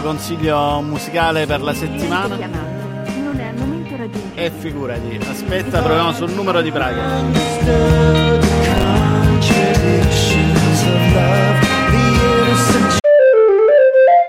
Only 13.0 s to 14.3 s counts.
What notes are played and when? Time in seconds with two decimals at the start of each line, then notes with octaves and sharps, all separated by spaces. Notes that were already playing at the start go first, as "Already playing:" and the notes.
13.04 D5
13.19 C5
13.33 A4
13.48 G4
13.59 A4
13.68 D5
13.78 C5
13.93 C5
14.08 F5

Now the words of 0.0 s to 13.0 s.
consiglio musicale per la settimana. E figurati, aspetta, proviamo sul numero di Praga.